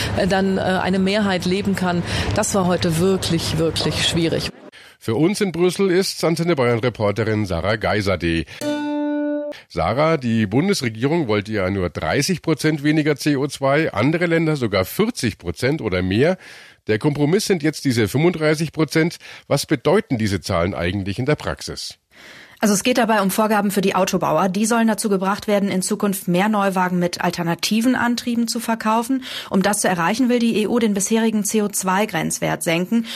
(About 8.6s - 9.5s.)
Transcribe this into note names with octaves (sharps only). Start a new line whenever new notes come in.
D4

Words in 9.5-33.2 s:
Sarah, die Bundesregierung wollte ja nur 30 Prozent weniger CO2, andere Länder sogar 40 Prozent oder mehr. Der Kompromiss sind jetzt diese 35 Prozent. Was bedeuten diese Zahlen eigentlich in der Praxis? Also es geht dabei um Vorgaben für die Autobauer. Die sollen dazu gebracht werden, in Zukunft mehr Neuwagen mit alternativen Antrieben zu verkaufen. Um das zu erreichen, will die EU den bisherigen CO2-Grenzwert senken.